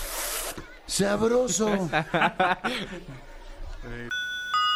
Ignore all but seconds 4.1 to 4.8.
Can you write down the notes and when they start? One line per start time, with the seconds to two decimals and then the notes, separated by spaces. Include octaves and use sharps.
4.11 F#6
4.54 D#6